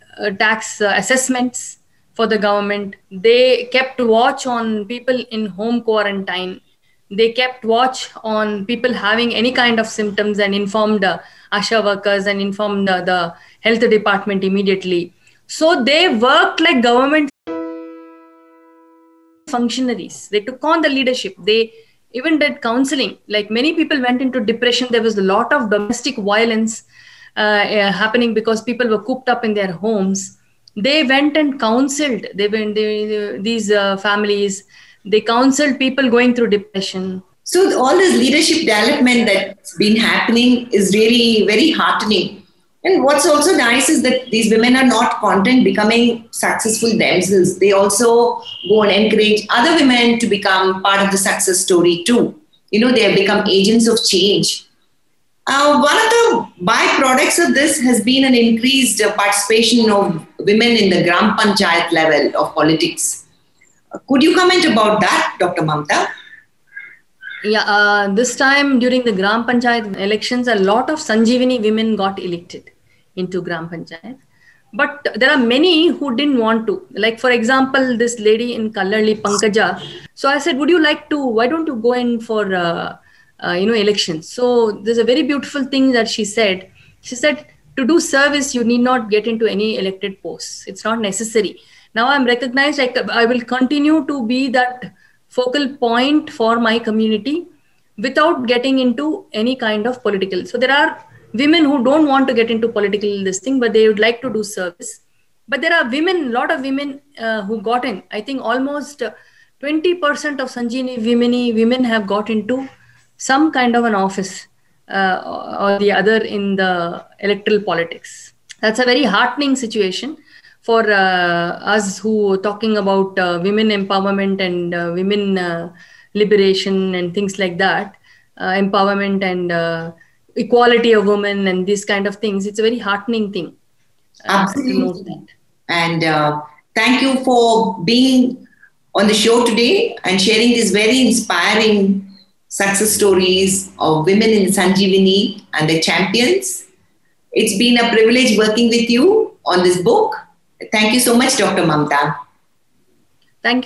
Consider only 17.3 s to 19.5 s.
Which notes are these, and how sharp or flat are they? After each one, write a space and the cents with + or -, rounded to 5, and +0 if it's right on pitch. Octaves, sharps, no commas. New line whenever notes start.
E4 -15 B4 +0